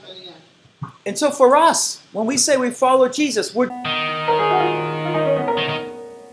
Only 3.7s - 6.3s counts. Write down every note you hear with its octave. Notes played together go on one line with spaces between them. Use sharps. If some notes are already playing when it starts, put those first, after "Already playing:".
Already playing: B3
D#3
A#4
G#4
F#4
F4
F4
D#4
C#4
B3
A#4
D#3
D#3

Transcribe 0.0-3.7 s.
kaniya. And so for us, when we say we follow Jesus, we're